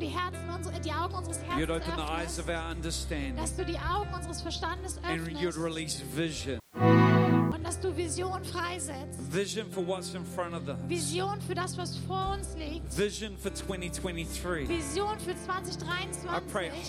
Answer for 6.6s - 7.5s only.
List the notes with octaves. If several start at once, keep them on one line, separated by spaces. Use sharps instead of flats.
A2 E3 B3 F#4